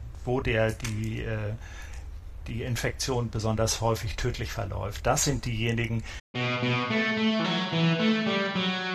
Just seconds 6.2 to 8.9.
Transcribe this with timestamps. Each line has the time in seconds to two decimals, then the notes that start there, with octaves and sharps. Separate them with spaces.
6.35 B2
6.63 B2
6.90 A3
7.17 A3
7.39 E3
7.44 F#3
7.73 E3
8.00 A3
8.27 G3
8.55 F#3